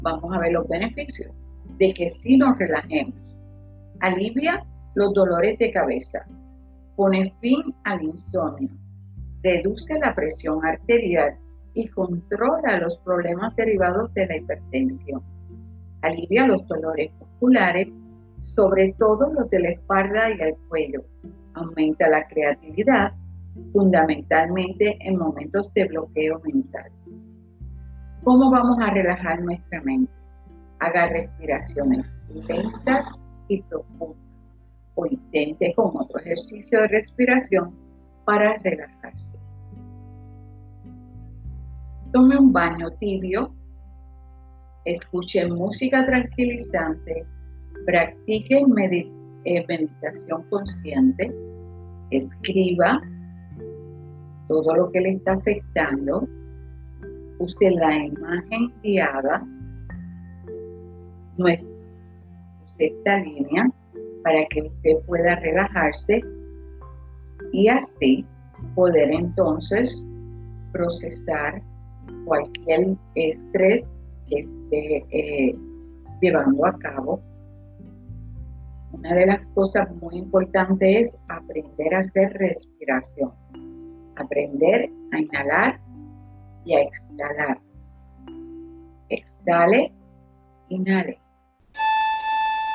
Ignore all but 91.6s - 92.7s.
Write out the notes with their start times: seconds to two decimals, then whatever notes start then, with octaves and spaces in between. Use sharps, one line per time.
91.77 A5
92.23 A5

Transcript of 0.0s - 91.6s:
vamos a ver los beneficios de que sí nos relajemos. Alivia los dolores de cabeza, pone fin al insomnio, reduce la presión arterial y controla los problemas derivados de la hipertensión. Alivia los dolores musculares, sobre todo los de la espalda y el cuello. Aumenta la creatividad fundamentalmente en momentos de bloqueo mental. ¿Cómo vamos a relajar nuestra mente? Haga respiraciones lentas o intente con otro ejercicio de respiración para relajarse. Tome un baño tibio, escuche música tranquilizante, practique eh, meditación consciente, escriba todo lo que le está afectando, use la imagen guiada, use esta línea para que usted pueda relajarse y así poder entonces procesar cualquier estrés que esté eh, llevando a cabo. Una de las cosas muy importantes es aprender a hacer respiración, aprender a inhalar y a exhalar. Exhale, inhale,